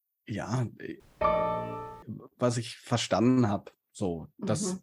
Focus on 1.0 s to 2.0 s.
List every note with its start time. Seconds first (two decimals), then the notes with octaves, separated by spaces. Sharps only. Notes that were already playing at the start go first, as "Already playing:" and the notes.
1.21 A#1 A4 D5 D#5 D6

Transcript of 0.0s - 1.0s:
ja,